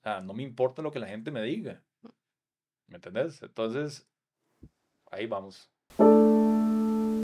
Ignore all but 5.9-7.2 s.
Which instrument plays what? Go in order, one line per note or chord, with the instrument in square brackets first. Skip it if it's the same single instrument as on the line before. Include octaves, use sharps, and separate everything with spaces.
[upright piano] A3 D4 A4 D5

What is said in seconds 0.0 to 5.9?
O sea, no me importa lo que la gente me diga. ¿Me entendés? Entonces, ahí vamos.